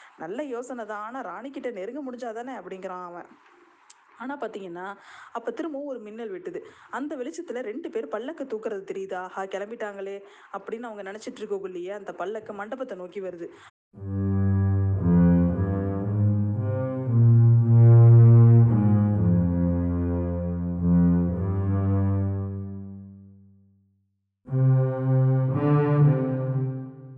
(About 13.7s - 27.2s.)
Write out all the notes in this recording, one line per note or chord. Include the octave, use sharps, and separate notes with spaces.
G2
F2
G2
G#2
C3
A#2
A#2
G#2
F2
F2
G2
C3
D3
C3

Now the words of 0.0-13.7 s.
நல்ல யோசனை தான். ஆனால் ராணிக்கிட்ட நெருங்க முடிஞ்சாதானே அப்படிங்கிறான் அவன். ஆனால் பார்த்தீங்கன்னா அப்போ திரும்பவும் ஒரு மின்னல் வெட்டுது. அந்த வெளிச்சத்தில் ரெண்டு பேர் பல்லக்கு தூக்குறது தெரியுது? ஆஹா கிளம்பிட்டாங்களே அப்படின்னு அவங்க நினச்சிட்டு இருக்கக்குள்ளேயே அந்த பல்லக்கு மண்டபத்தை நோக்கி வருது.